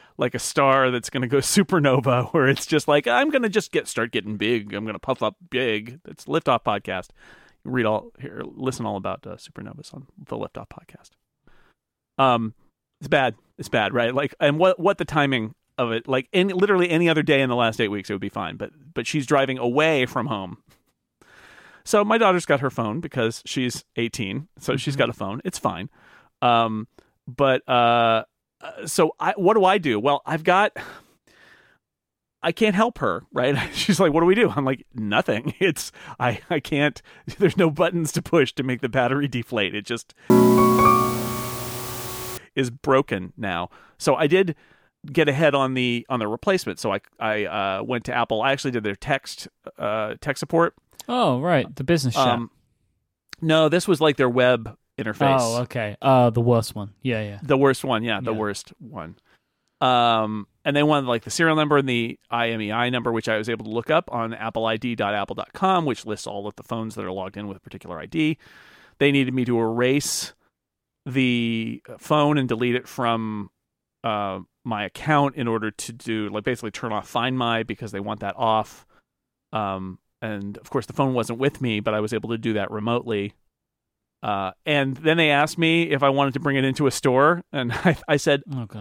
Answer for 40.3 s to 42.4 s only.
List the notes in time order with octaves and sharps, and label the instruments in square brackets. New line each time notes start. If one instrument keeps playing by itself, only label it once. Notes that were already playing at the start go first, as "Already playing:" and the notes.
Already playing: [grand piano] B2 F#3 A3 C#4 B5
C#6
C#6
D6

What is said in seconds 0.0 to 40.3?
like a star that's going to go supernova, where it's just like I'm going to just get start getting big. I'm going to puff up big. That's Liftoff podcast. Read all here, listen all about uh, supernovas on the Liftoff podcast. Um, it's bad. It's bad, right? Like, and what what the timing of it? Like, any literally any other day in the last eight weeks, it would be fine. But but she's driving away from home. So my daughter's got her phone because she's 18, so she's got a phone. It's fine. Um, but uh, uh, so I, what do I do? Well, I've got. I can't help her, right? She's like, "What do we do?" I'm like, "Nothing. It's I I can't. There's no buttons to push to make the battery deflate. It just